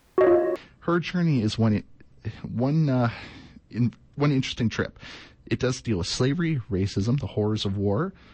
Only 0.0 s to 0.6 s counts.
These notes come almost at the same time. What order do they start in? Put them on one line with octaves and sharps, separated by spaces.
F#4 D#5 C#5 F4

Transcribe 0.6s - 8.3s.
her journey is one, one, uh, in, one interesting trip. It does deal with slavery, racism, the horrors of war,